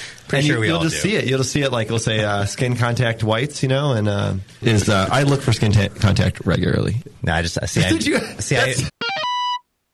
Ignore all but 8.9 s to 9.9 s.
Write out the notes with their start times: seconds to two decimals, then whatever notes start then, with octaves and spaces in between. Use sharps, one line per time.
9.02 A#4
9.09 G5
9.16 D#5
9.23 B5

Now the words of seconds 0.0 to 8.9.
Pretty and sure you, we will all just do. see it. You'll just see it like we'll say uh, skin contact whites, you know, and uh, is uh, I look for skin ta- contact regularly. No, I just see. I, Did you- see? I,